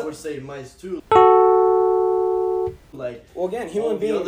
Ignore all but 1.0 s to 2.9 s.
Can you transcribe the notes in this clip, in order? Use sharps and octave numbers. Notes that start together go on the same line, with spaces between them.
F#4 A4